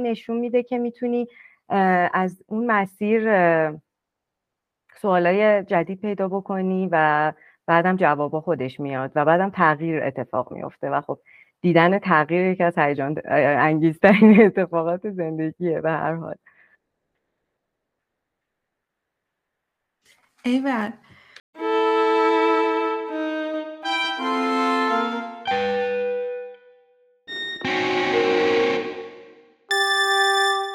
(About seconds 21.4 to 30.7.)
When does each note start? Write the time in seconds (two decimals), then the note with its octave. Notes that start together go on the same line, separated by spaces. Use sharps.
21.59 E4 A4
23.10 D#4
23.83 E4 G5
24.19 C4 F4 A4 C6
24.90 A#3 F5
25.47 B4 G5
27.29 A#6
27.65 C4 C#4 D#4 F#4
28.13 A#4
29.71 G4 A6